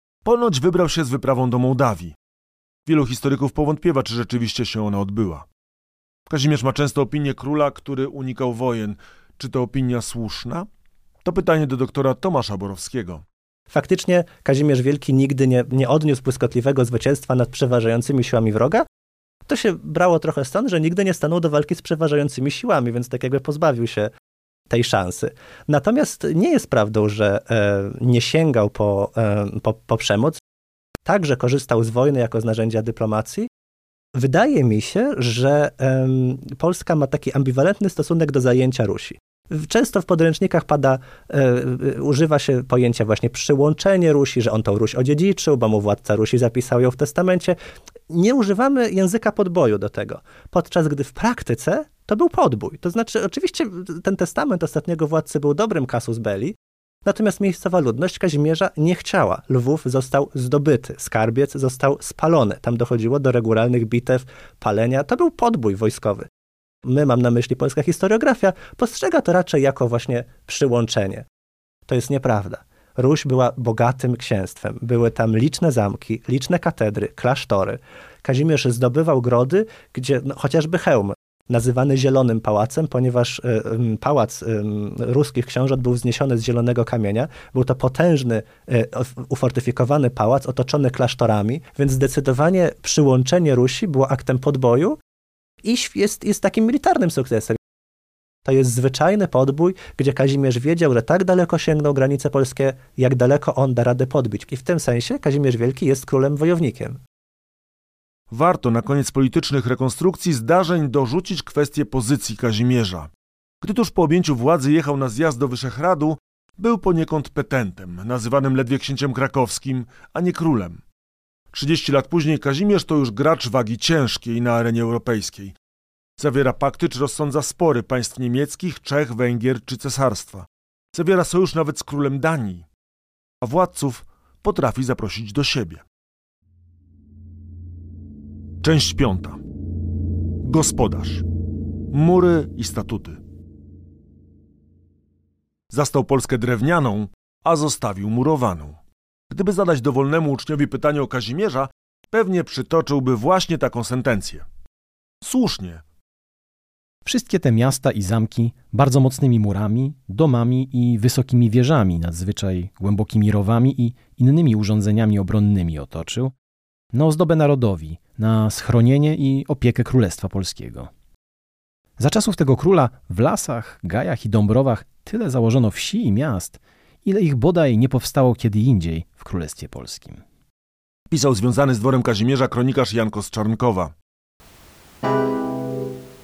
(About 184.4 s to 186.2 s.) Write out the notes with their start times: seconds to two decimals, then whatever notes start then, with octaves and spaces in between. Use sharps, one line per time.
185.03 C3 G#3 E4 G4 B4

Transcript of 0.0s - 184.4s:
Ponoć wybrał się z wyprawą do Mołdawii. Wielu historyków powątpiewa, czy rzeczywiście się ona odbyła. Kazimierz ma często opinię króla, który unikał wojen. Czy to opinia słuszna? To pytanie do doktora Tomasza Borowskiego. Faktycznie Kazimierz Wielki nigdy nie, nie odniósł błyskotliwego zwycięstwa nad przeważającymi siłami wroga. To się brało trochę stąd, że nigdy nie stanął do walki z przeważającymi siłami, więc tak jakby pozbawił się tej szansy. Natomiast nie jest prawdą, że e, nie sięgał po, e, po, po przemoc. Także korzystał z wojny jako z narzędzia dyplomacji. Wydaje mi się, że e, Polska ma taki ambiwalentny stosunek do zajęcia Rusi. Często w podręcznikach pada, e, używa się pojęcia właśnie przyłączenie Rusi, że on tą Ruś odziedziczył, bo mu władca Rusi zapisał ją w testamencie. Nie używamy języka podboju do tego, podczas gdy w praktyce to był podbój. To znaczy, oczywiście ten testament ostatniego władcy był dobrym kasus belli, natomiast miejscowa ludność Kazimierza nie chciała. Lwów został zdobyty, skarbiec został spalony. Tam dochodziło do regularnych bitew, palenia. To był podbój wojskowy my, mam na myśli polska historiografia, postrzega to raczej jako właśnie przyłączenie. To jest nieprawda. Ruś była bogatym księstwem. Były tam liczne zamki, liczne katedry, klasztory. Kazimierz zdobywał grody, gdzie no, chociażby hełm, nazywany Zielonym Pałacem, ponieważ y, pałac y, ruskich książąt był wzniesiony z zielonego kamienia. Był to potężny, y, ufortyfikowany pałac otoczony klasztorami, więc zdecydowanie przyłączenie Rusi było aktem podboju i jest, jest takim militarnym sukcesem. To jest zwyczajny podbój, gdzie Kazimierz wiedział, że tak daleko sięgną granice polskie, jak daleko on da radę podbić. I w tym sensie Kazimierz Wielki jest królem wojownikiem. Warto na koniec politycznych rekonstrukcji zdarzeń dorzucić kwestię pozycji Kazimierza. Gdy tuż po objęciu władzy jechał na zjazd do Wyszehradu, był poniekąd petentem, nazywanym ledwie księciem krakowskim, a nie królem. 30 lat później Kazimierz to już gracz wagi ciężkiej na arenie europejskiej. Zawiera pakty czy rozsądza spory państw niemieckich, Czech, Węgier czy cesarstwa. Zawiera sojusz nawet z królem Danii, a władców potrafi zaprosić do siebie. Część piąta. Gospodarz. Mury i statuty. Zastał Polskę drewnianą, a zostawił murowaną. Gdyby zadać dowolnemu uczniowi pytanie o Kazimierza, pewnie przytoczyłby właśnie taką sentencję. Słusznie. Wszystkie te miasta i zamki bardzo mocnymi murami, domami i wysokimi wieżami, nadzwyczaj głębokimi rowami i innymi urządzeniami obronnymi otoczył, na ozdobę narodowi, na schronienie i opiekę Królestwa Polskiego. Za czasów tego króla w lasach, gajach i dąbrowach tyle założono wsi i miast, ile ich bodaj nie powstało kiedy indziej w Królestwie Polskim. Pisał związany z dworem Kazimierza kronikarz Janko z Czarnkowa.